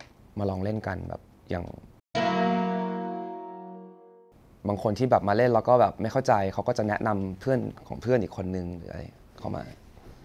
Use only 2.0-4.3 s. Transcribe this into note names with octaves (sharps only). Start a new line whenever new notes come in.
F#3 A#3 E4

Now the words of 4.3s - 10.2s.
บางคนที่แบบมาเล่นแล้วก็แบบไม่เข้าใจเขาก็จะแนะนำเพื่อนของเพื่อนอีกคนนึงหรืออะไรเข้ามา